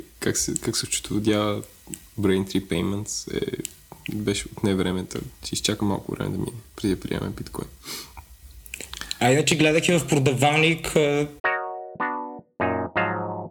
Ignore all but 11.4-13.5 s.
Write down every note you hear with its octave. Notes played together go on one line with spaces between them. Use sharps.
F#4 A#4 C#5 D#5
B3 D4 F#4
F#2 A#2 D#4 G#5
G#2 F3 F#3 D#5 F5 A5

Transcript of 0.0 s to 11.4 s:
как се, как се счетоводява Braintree Payments, е, беше от не времето. Ще изчака малко време да мине, преди да приемем биткоин. А иначе гледах и в продавалник,